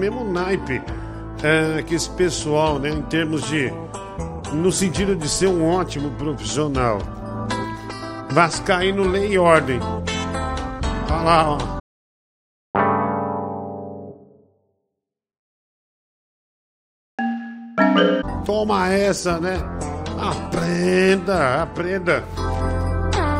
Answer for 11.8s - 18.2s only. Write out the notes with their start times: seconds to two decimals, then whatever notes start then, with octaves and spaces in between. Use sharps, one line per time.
12.75 G2 C#3 A3
17.19 A#3
17.78 G3 C4 D4 F5
17.96 F#3 G#4 B4 C5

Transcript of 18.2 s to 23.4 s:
Toma essa, né? Aprenda, aprenda.